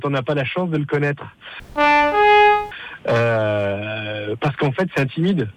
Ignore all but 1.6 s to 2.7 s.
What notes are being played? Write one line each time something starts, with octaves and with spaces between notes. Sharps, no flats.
D4
G#4